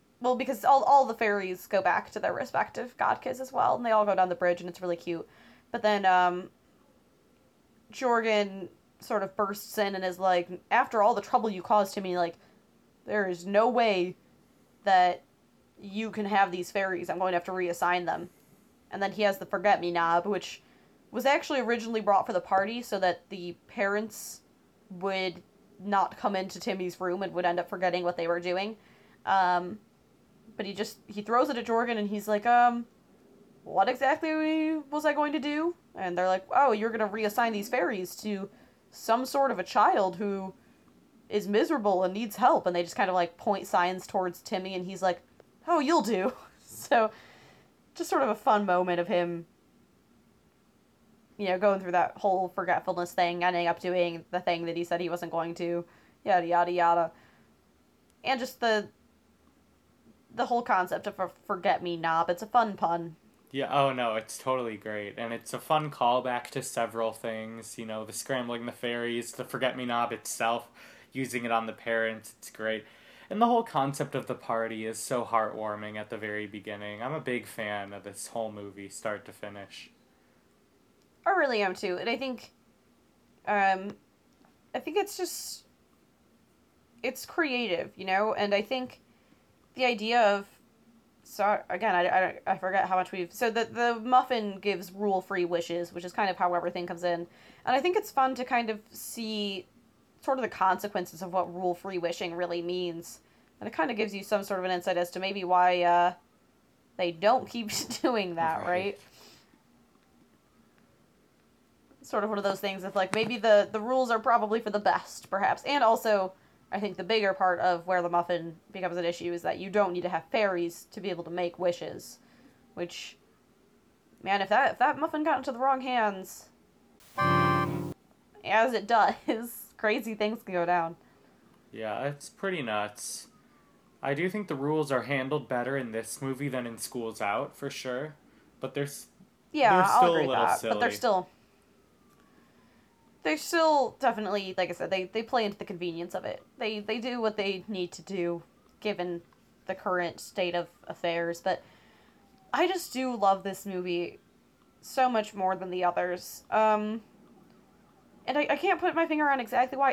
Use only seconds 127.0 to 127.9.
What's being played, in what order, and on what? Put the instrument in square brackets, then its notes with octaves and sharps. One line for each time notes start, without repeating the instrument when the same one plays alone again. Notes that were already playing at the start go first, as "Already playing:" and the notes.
[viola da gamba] G2 C#3 F3 [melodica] D5 G5 C6